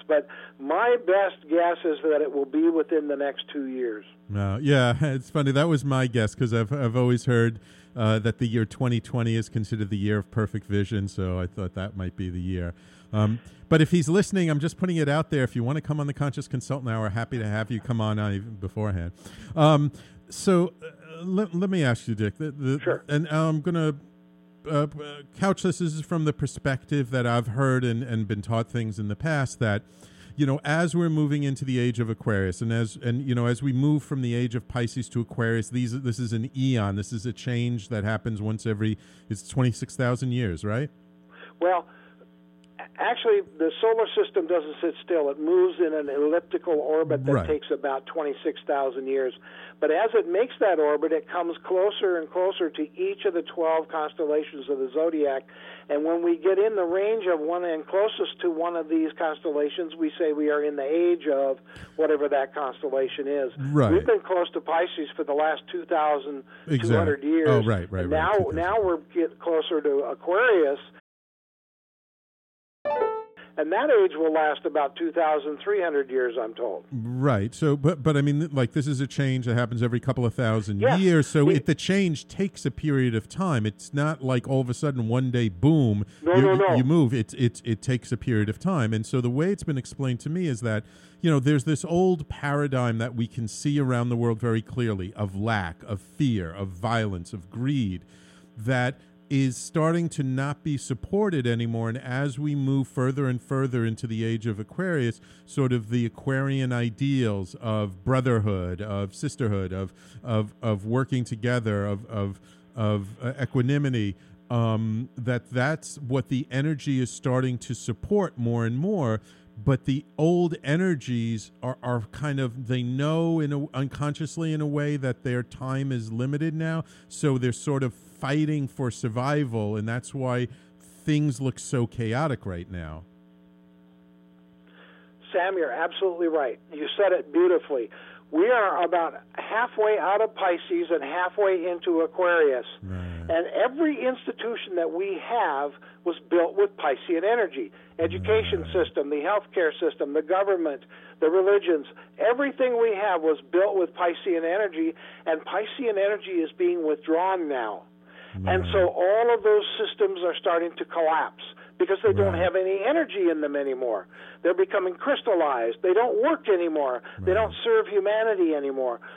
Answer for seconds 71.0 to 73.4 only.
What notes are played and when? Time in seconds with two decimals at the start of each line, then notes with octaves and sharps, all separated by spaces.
72.85 D5
72.90 A5
72.95 B4
73.00 A4